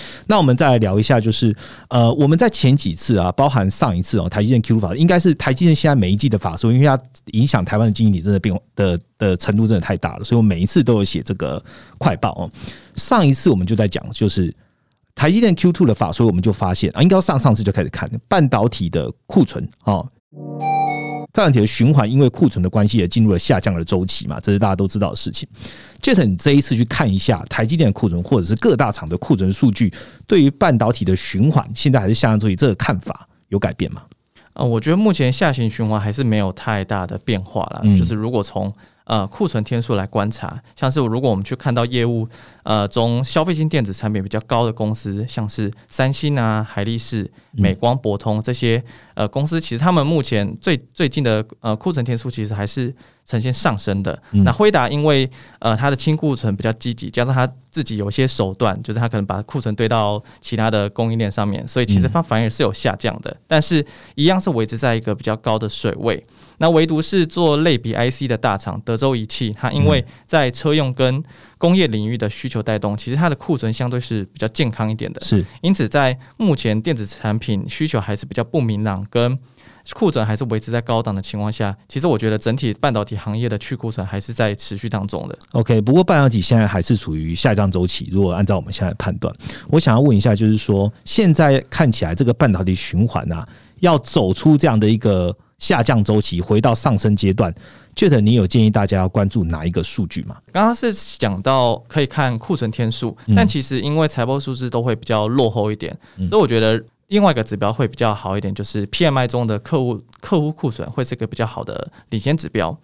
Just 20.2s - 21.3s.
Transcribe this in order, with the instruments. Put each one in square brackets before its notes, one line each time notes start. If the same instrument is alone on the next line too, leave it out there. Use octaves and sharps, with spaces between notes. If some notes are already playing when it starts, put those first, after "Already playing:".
[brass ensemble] D3 F#3 A#3
[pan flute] G5
F#5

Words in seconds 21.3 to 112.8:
半导体的循环，因为库存的关系，也进入了下降的周期嘛，这是大家都知道的事情。Jet，你这一次去看一下台积电的库存，或者是各大厂的库存数据，对于半导体的循环，现在还是下降周期，这个看法有改变吗？呃，我觉得目前下行循环还是没有太大的变化了。就是如果从呃库存天数来观察，像是如果我们去看到业务呃中消费性电子产品比较高的公司，像是三星啊、海力士、美光、博通这些呃公司，其实他们目前最最近的呃库存天数其实还是。呈现上升的。那辉达因为呃它的清库存比较积极，加上它自己有一些手段，就是它可能把库存堆到其他的供应链上面，所以其实它反而是有下降的。但是一样是维持在一个比较高的水位。那唯独是做类比 IC 的大厂，德州仪器，它因为在车用跟 工业领域的需求带动，其实它的库存相对是比较健康一点的。是，因此在目前电子产品需求还是比较不明朗，跟库存还是维持在高档的情况下，其实我觉得整体半导体行业的去库存还是在持续当中的。OK，不过半导体现在还是处于下降周期。如果按照我们现在判断，我想要问一下，就是说现在看起来这个半导体循环啊，要走出这样的一个。下降周期回到上升阶段，觉得你有建议大家要关注哪一个数据吗？刚刚是讲到可以看库存天数，但其实因为财报数字都会比较落后一点，所以我觉得另外一个指标会比较好一点，就是 PMI 中的客户客户库存会是一个比较好的领先指标。